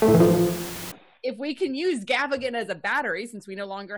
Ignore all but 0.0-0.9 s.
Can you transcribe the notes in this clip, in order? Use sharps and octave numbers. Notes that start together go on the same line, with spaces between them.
A3
A2
E3
F3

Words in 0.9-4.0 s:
if we can use Gavigan as a battery, since we no longer